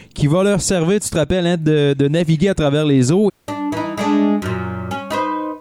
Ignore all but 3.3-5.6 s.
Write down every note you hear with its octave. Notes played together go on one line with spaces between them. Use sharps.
D4
E3 D#4
G#3 A3 D4
F#2 A#2
C#4
D#4 B4 C5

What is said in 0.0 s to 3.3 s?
qui va leur servir, tu te rappelles, hein, de, de naviguer à travers les eaux.